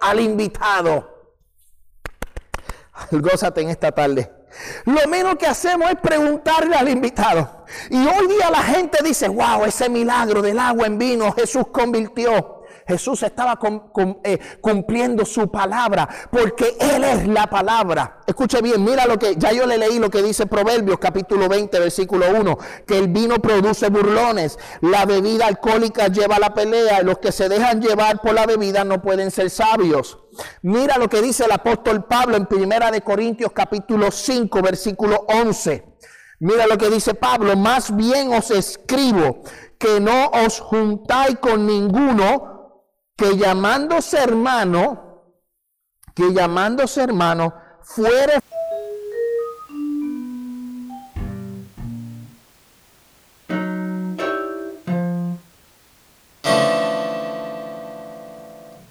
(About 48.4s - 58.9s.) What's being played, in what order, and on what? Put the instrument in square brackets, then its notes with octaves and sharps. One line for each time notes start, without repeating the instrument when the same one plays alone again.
[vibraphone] E5
G#4
A#4
D#6
D4
B3
G5
[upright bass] G2 B2
A#2 D3
[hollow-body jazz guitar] F#3 D#4
D#4 E4 G4 C#5 D5 E5
F3
[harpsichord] D3 E3 F3 A3 C#4